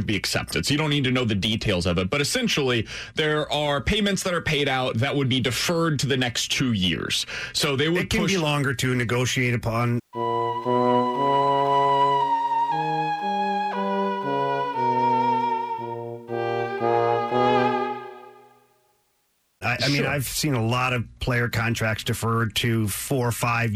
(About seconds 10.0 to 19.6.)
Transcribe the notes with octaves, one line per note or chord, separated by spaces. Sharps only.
A#2 B5
B2 B5
C#3 B5
B5
A#5
D#3 G#5
G3 G#5
G3 B4
C#3 B4
B2 A#4
A#2
A#2 G4
A#2 G#4
B2 G#4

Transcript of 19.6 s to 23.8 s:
I, I mean, I've seen a lot of player contracts deferred to four or five